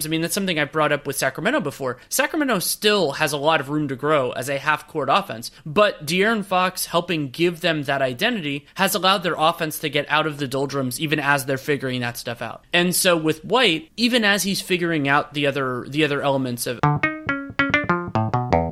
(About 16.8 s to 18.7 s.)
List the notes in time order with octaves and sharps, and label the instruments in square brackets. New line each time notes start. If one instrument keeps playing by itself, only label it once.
[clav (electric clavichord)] D3
D#4
C#4
C#4
D4
F3
A2
B2
E2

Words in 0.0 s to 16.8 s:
I mean, that's something I brought up with Sacramento before. Sacramento still has a lot of room to grow as a half court offense, but De'Aaron Fox helping give them that identity has allowed their offense to get out of the doldrums even as they're figuring that stuff out. And so with White, even as he's figuring out the other the other elements of,